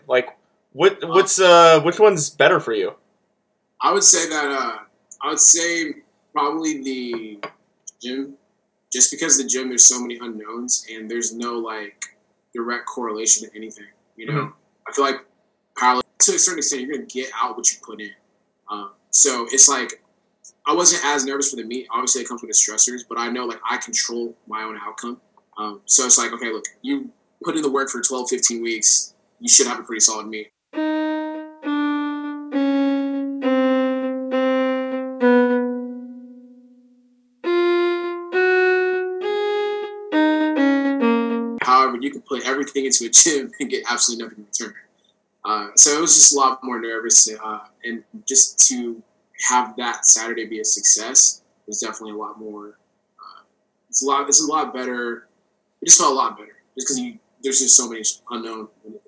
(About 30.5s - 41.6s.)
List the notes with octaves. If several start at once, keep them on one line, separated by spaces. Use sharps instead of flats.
D#4
D4
C#4
C4
C4
B3
F4
F#4
G#4
D#4
C#4
A#3